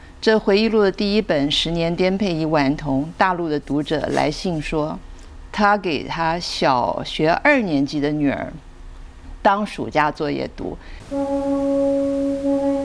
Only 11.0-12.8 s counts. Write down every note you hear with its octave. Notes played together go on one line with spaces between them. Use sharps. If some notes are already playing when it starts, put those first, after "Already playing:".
C#4
C#4
C#4
C#4
C#4